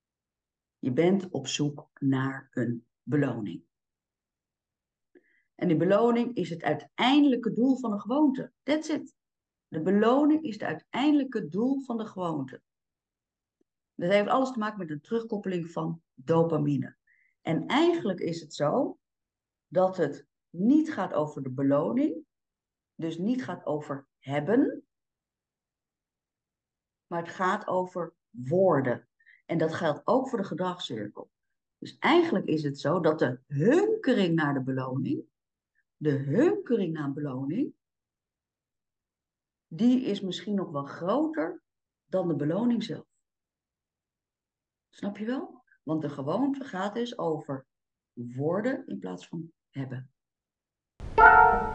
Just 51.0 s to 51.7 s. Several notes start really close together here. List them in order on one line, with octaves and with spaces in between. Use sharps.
A4 F5 A#4 F#5